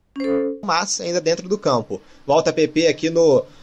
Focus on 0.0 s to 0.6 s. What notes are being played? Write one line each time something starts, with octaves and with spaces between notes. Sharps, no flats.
C#4 A4 C5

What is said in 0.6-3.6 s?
Mas ainda dentro do campo. Volta PP aqui no